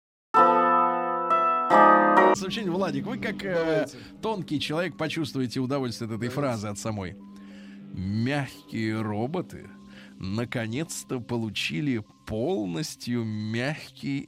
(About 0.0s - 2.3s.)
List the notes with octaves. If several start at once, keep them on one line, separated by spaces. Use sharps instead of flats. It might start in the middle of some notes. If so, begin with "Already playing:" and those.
F3 B3 A4
E5
F3 G#3 D#4 D5
F#3 A#4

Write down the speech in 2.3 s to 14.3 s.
сообщение. Владик, вы как э, тонкий человек почувствуете удовольствие от этой фразы от самой. Мягкие роботы наконец-то получили полностью мягкий